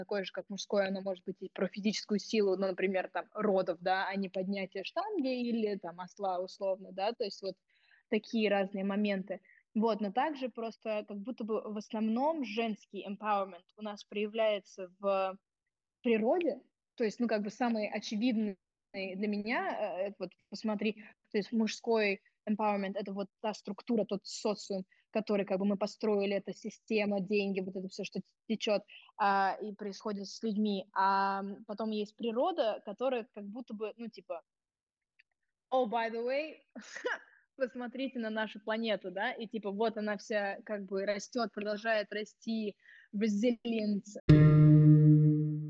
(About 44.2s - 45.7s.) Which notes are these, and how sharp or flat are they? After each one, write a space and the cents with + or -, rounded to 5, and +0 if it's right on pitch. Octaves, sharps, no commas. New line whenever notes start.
D#3 -45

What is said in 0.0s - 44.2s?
такое же, как мужское, оно может быть и про физическую силу, ну, например, там, родов, да, а не поднятие штанги или, там, осла условно, да, то есть вот такие разные моменты, вот, но также просто как будто бы в основном женский empowerment у нас проявляется в природе, то есть, ну, как бы самый очевидный для меня, э, вот посмотри, то есть мужской empowerment— это вот та структура, тот социум, который как бы мы построили, эта система, деньги, вот это все, что течет а, и происходит с людьми. А потом есть природа, которая как будто бы, ну, типа, oh, by the way, посмотрите на нашу планету, да, и типа вот она вся как бы растет, продолжает расти, resilience